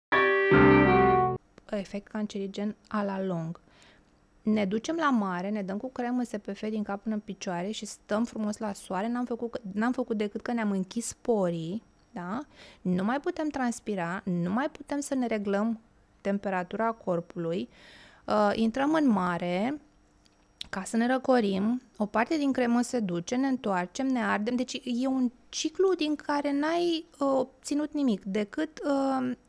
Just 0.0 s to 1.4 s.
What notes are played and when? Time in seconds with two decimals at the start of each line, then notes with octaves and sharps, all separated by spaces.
0.12 G4 D5 C#6 G#6 A6
0.51 F1 C2 C3 D4 F6
0.86 F#4